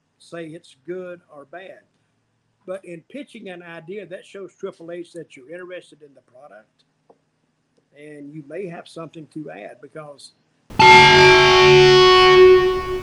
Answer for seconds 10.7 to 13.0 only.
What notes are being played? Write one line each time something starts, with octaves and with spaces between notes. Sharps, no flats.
F#4 A5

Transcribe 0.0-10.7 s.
say it's good or bad. But in pitching an idea, that shows Triple H that you're interested in the product and you may have something to add because,